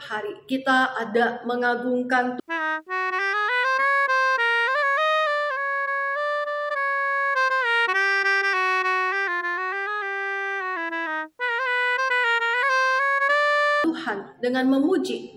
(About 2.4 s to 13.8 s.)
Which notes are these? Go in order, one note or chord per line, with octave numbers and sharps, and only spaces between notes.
E4
D#4
F#4
F#4
G4
G#4
B4
C5
C#5
C5
A#4
C5
D5
C#5
D#5
D5
C5
C#5
C#5
D5
D5
D5
C#5
C5
C5
A#4
F#4
G4
G4
G4
F#4
F#4
G4
F4
F4
F#4
G4
G#4
G4
F#4
E4
E4
D#4
B4
A#4
C5
B4
C5
B4
A#4
A#4
B4
C#5
C5
C#5
C#5
D5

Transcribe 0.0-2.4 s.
hari kita ada mengagungkan